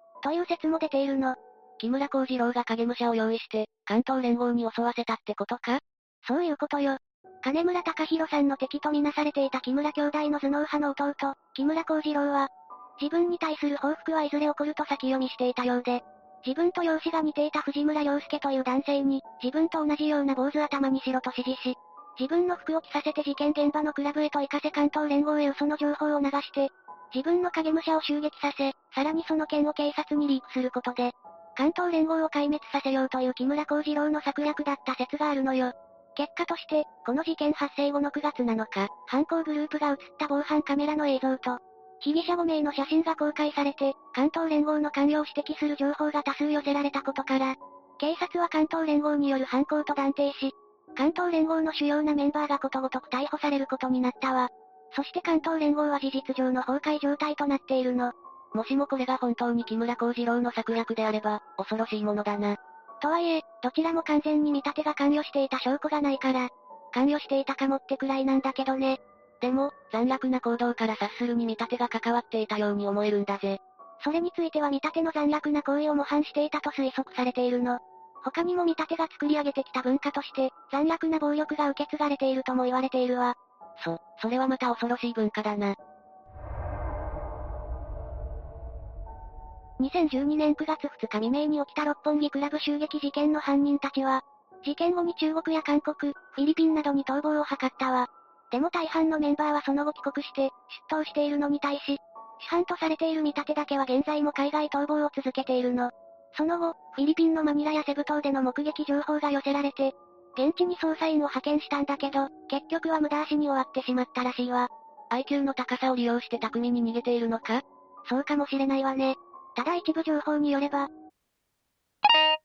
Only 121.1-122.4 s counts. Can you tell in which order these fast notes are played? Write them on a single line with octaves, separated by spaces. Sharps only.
G#5 A#5 D#5